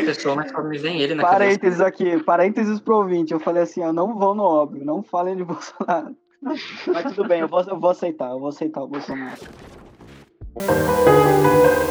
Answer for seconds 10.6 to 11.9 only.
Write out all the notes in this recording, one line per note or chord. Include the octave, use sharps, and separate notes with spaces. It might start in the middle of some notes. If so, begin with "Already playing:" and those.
Already playing: G3
D#2 C5
B4
D3 G#4
G4
D#2 B4
C5